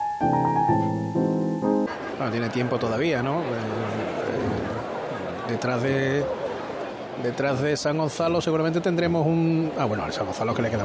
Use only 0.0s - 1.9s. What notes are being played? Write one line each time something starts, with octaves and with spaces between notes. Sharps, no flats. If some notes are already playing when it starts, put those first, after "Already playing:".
Already playing: G#5 A5
C3 E3 A3 D4 G5
A#5
A#5
G#5
A2 E3 G#3 C4 A5
E3 G#3 C4 D#4 F#4
G#3 C4 D#4 G#4